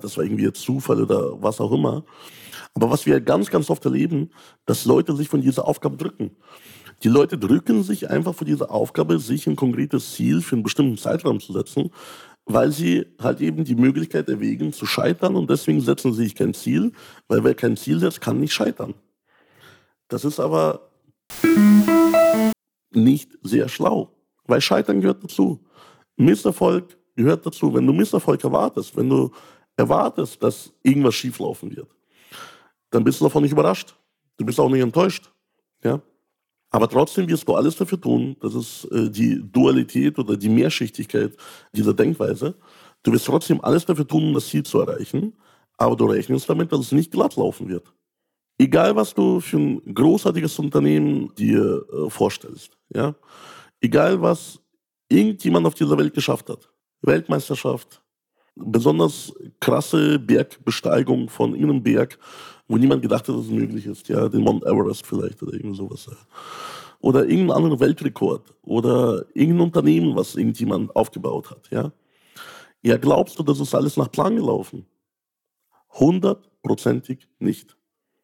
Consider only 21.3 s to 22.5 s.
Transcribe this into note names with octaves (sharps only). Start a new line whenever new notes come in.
E4
G#3
E4
E5
A3